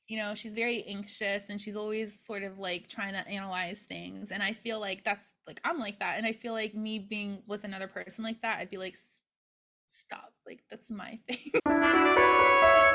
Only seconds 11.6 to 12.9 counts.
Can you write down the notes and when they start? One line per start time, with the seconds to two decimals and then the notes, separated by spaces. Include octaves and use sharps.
11.66 D4
11.69 E4
11.82 D4
11.93 E4 F#4
12.05 D5
12.16 B4 C#5
12.39 B4
12.62 E5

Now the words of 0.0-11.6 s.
you know she's very anxious and she's always sort of like trying to analyze things and i feel like that's like i'm like that and i feel like me being with another person like that i'd be like "S- stop like that's my thing